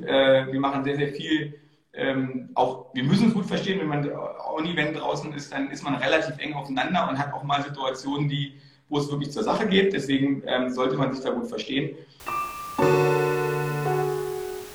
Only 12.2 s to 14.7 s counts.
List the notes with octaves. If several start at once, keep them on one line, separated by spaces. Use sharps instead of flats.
D6 E7
D3 A#3 F#4 C#5 A5
F#4 G#4 F#5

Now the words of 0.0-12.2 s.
Äh, wir machen sehr, sehr viel. Ähm, auch wir müssen es gut verstehen, wenn man On-Event draußen ist, dann ist man relativ eng aufeinander und hat auch mal Situationen, die, wo es wirklich zur Sache geht. Deswegen ähm, sollte man sich da gut verstehen.